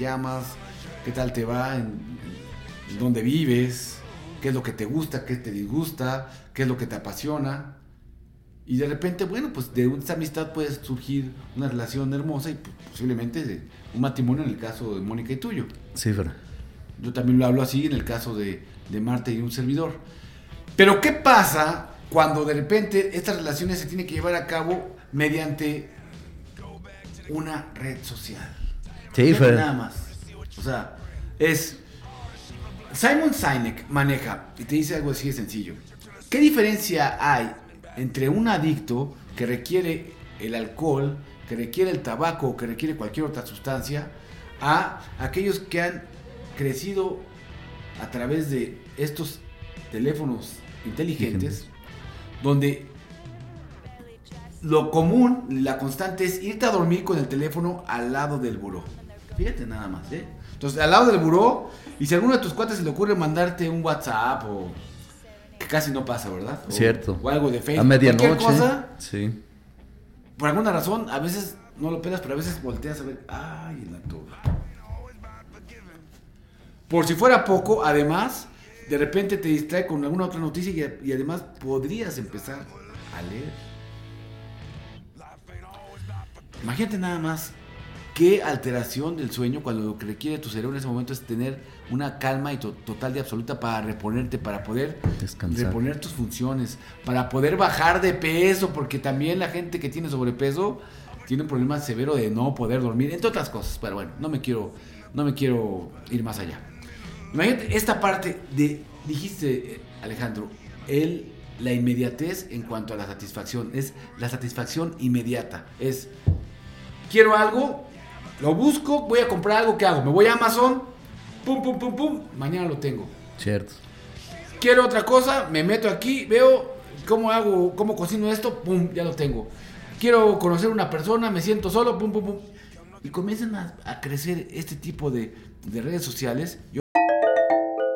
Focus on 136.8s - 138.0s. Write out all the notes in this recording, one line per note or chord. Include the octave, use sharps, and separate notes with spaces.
E4 F5 A5
D5
A4 C5 E5
E5
E4 E5 G5
A4 C5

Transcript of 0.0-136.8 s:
llamas? ¿Qué tal te va? ¿En, en- en dónde vives? ¿Qué es lo que te gusta? ¿Qué te disgusta? ¿Qué es lo que te apasiona? Y de repente, bueno, pues de esa amistad puede surgir una relación hermosa y pues, posiblemente un matrimonio en el caso de Mónica y tuyo. Sí, Fer. Yo también lo hablo así en el caso de, de Marta y un servidor. Pero ¿qué pasa cuando de repente estas relaciones se tienen que llevar a cabo mediante una red social? Sí. Nada más. O sea, es... Simon Sinek maneja y te dice algo así de sencillo. ¿Qué diferencia hay entre un adicto que requiere el alcohol, que requiere el tabaco o que requiere cualquier otra sustancia, a aquellos que han crecido a través de estos teléfonos inteligentes, donde lo común, la constante es irte a dormir con el teléfono al lado del buró. Fíjate nada más, ¿eh? Entonces, al lado del buró, y si a alguno de tus cuates se le ocurre mandarte un WhatsApp o que casi no pasa, ¿verdad? O- Cierto. O algo de Facebook. A medianoche. Cosa, Sí. por alguna razón, a veces no lo pelas, pero a veces volteas a ver, ay, en la torre. Por si fuera poco, además, de repente te distrae con alguna otra noticia y, y además podrías empezar a leer. Imagínate nada más qué alteración del sueño cuando lo que requiere tu cerebro en ese momento es tener una calma y to- total y absoluta para reponerte, para poder Descansar. reponer tus funciones, para poder bajar de peso, porque también la gente que tiene sobrepeso tiene un problema severo de no poder dormir, entre otras cosas, pero bueno, no me quiero, no me quiero ir más allá. Imagínate esta parte de, dijiste Alejandro, el, la inmediatez en cuanto a la satisfacción, es la satisfacción inmediata, es quiero algo, lo busco, voy a comprar algo, ¿qué hago? Me voy a Amazon, pum, pum, pum, pum, mañana lo tengo. Cierto. Quiero otra cosa, me meto aquí, veo cómo hago, cómo cocino esto, pum, ya lo tengo. Quiero conocer una persona, me siento solo, pum, pum, pum. Y comienzan a, a crecer este tipo de, de redes sociales y